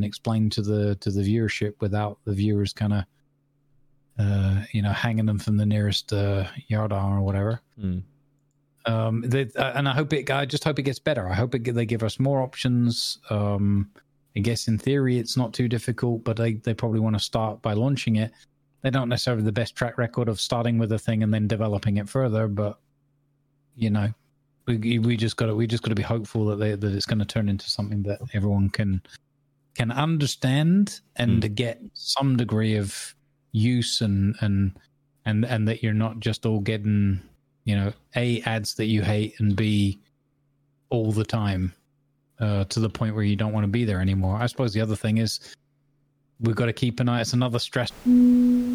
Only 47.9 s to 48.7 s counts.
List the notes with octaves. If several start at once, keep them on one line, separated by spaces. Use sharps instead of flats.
B3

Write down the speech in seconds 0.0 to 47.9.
and explain to the to the viewership without the viewers kind of uh you know hanging them from the nearest uh yardarm or whatever Mm. Um they, uh, and i hope it i just hope it gets better. I hope it, they give us more options. Um i guess in theory it's not too difficult but they, they probably want to start by launching it. They don't necessarily have the best track record of starting with a thing and then developing it further but you know we, we just got to we just got to be hopeful that they, that it's going to turn into something that everyone can can understand and get some degree of use and and and and that you're not just all getting you know a ads that you hate and b all the time uh, to the point where you don't want to be there anymore. I suppose the other thing is we've got to keep an eye. It's another stress